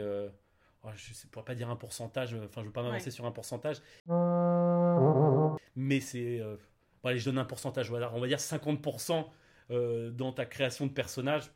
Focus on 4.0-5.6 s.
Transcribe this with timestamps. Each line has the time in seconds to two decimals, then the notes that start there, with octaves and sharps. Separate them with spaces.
4.08 F3
4.98 C3
5.06 D#3
5.14 C3
5.22 D#3
5.30 C3
5.38 D#3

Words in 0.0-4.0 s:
Euh, oh, je ne pourrais pas dire un pourcentage, enfin, je ne veux pas m'avancer sur un pourcentage,